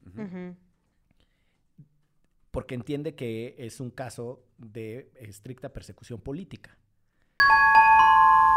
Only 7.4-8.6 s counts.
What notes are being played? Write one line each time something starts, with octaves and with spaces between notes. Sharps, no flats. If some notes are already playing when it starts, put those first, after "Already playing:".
Already playing: C#6 G#6
A5
A5
C6